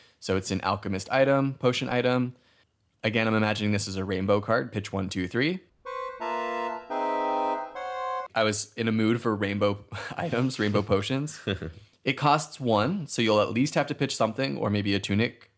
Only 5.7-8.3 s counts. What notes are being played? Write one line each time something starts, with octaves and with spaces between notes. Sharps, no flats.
B4 C5 C#6
A#3 F4 B4 E5 A5 A#5
C4 D#4 G#4 B4 E5 G5
C5 C#5 F#5 C6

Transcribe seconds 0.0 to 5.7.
So it's an alchemist item, potion item. Again, I'm imagining this as a rainbow card, pitch one, two, three.